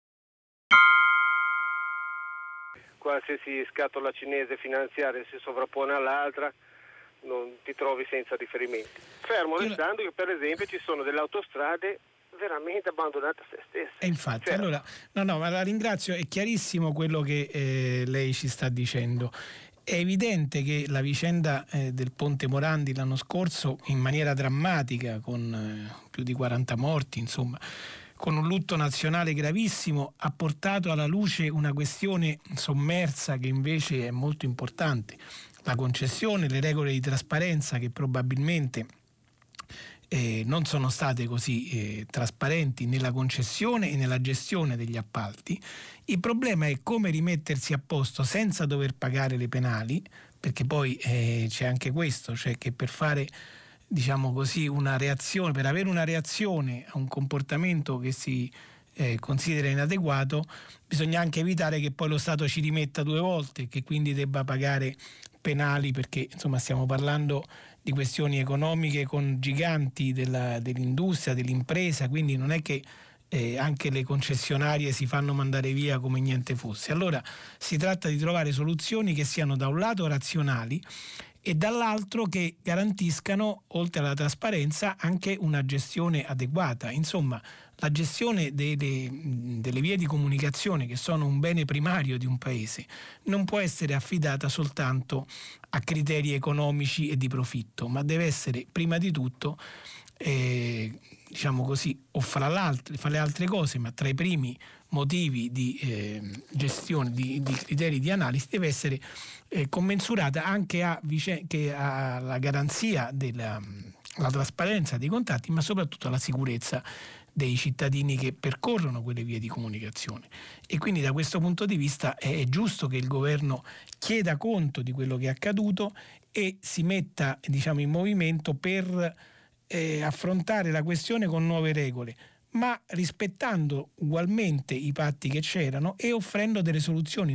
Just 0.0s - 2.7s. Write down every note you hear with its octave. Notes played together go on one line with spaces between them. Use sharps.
C6 D#6 F6 C7 C#7 G7